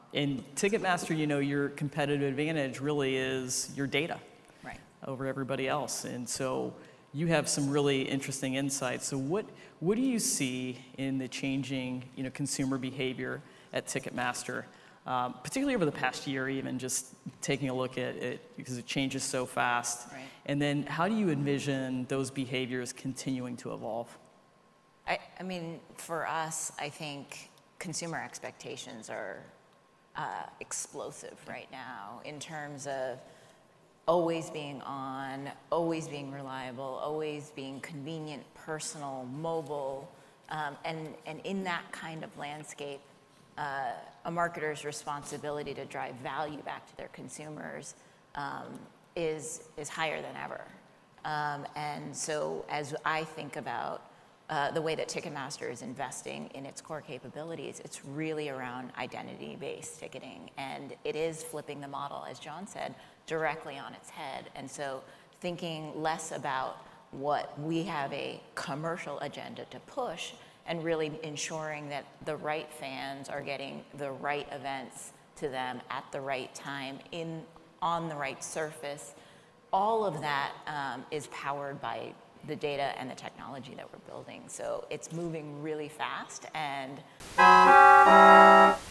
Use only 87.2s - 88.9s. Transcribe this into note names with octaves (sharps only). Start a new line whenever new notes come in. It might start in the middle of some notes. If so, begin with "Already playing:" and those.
F#3 C5 G#5 B5
C#4 G4
G3 C#4 E4 A#5